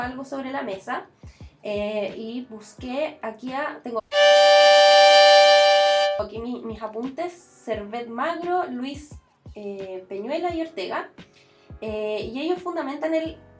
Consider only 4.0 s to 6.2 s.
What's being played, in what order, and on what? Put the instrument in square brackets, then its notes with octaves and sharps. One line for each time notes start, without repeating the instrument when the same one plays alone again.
[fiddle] D5 G5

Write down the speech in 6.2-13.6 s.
aquí mis apuntes, Servet Magro, Luis eh, Peñuela y Ortega. y ellos fundamentan el